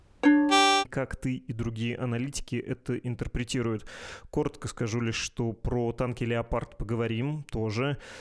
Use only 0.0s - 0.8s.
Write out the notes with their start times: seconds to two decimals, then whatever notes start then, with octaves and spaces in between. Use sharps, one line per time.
0.23 D4 C#5
0.51 G4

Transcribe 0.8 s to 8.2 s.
как ты и другие аналитики это интерпретируют. Коротко скажу лишь, что про танки «Леопард» поговорим тоже.